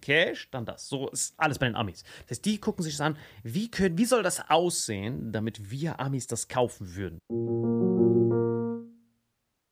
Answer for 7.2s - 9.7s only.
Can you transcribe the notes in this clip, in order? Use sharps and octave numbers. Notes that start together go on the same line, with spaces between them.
A#2
A#2
A#3
F#3
A#2
A#2
A#3